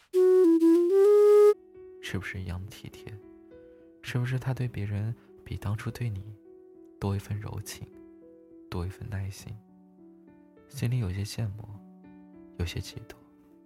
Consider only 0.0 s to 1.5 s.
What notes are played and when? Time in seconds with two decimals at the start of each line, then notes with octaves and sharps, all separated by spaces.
0.14 F#4
0.45 E4
0.60 E4
0.75 F4
0.90 G4
1.05 G#4